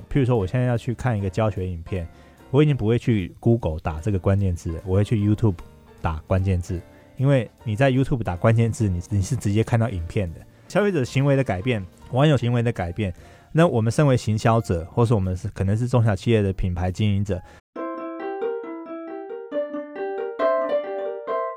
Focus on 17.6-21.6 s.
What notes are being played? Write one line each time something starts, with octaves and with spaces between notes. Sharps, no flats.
E4 C5
E4
G4
A#4
E4
E4
G4
A#4
D4 D5
D4
G4
A#4
D4 C5 E5
D4
D5 F5
G4
D5
A#4
A#4 C5 E5